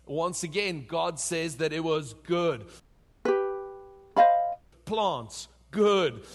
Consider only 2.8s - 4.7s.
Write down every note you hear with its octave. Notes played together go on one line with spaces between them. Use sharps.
G4 B4
C5 D#5 F5 B5